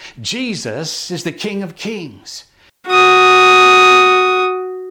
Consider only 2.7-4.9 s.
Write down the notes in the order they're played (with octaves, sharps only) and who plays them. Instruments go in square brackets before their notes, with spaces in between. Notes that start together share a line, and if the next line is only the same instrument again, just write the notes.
[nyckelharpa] F#4 D#6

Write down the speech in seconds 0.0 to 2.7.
Jesus is the King of Kings.